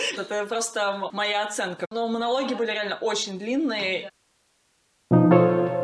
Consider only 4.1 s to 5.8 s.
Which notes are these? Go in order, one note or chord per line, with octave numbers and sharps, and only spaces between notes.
B2 F3 D#4
F4 A4 C5 C#5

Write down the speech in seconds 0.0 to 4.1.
это просто моя оценка. Но монологи были реально очень длинные.